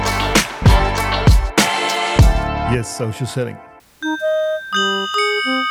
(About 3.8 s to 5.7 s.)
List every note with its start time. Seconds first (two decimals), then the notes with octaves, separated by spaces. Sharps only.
4.03 D#4 G6
4.21 D#5
4.73 G3 D#6 G6 F#7
5.14 G#4 D#6 C#7
5.45 C4